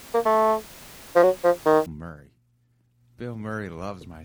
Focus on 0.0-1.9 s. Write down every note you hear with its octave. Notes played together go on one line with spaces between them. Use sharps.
A#3
A3
F3
F#3
F3
D#3